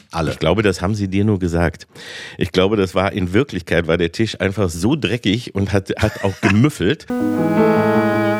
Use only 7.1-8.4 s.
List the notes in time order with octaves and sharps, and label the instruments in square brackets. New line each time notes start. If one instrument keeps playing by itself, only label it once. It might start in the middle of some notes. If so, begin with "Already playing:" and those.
Already playing: [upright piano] B3
G#2
[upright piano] E3 [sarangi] G#3
[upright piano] A3
A2
A2
A2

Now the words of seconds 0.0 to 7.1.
Alle. Ich glaube, das haben sie dir nur gesagt. Ich glaube, das war in Wirklichkeit, war der Tisch einfach so dreckig und hat, hat auch gemüffelt.